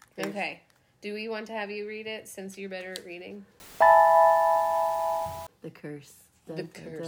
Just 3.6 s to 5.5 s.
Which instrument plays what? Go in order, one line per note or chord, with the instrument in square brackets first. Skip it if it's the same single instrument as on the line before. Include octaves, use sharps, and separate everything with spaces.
[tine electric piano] E5 G#5 A5 B5 A6